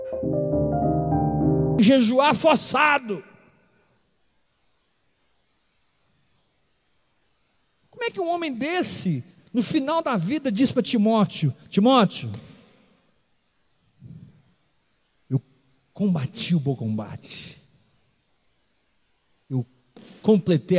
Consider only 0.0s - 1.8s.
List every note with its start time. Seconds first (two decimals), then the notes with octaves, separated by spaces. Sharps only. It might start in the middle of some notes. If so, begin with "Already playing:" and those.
Already playing: C5
0.13 C5
0.22 C3 D#3
0.33 D5
0.52 D2 D5
0.72 F5
0.81 C3 D#3 D#5
1.11 D2 G5
1.41 C3 D#3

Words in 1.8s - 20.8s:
que jejuar forçado. Como é que um homem desse, no final da vida, diz para Timóteo: Timóteo, eu combati o bom combate, completei